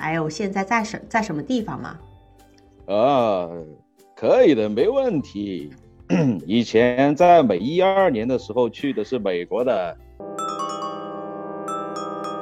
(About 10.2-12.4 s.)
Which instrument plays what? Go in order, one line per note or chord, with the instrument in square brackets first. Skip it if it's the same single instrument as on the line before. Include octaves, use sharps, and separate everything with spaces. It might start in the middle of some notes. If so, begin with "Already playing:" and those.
Already playing: [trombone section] G#2 E3 G3
[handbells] E6
D#6
C#6
D#6
C#6
E6
D#6
D#6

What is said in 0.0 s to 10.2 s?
还有现在在什在什么地方吗？啊，可以的，没问题。以前在美一二年的时候去的是美国的，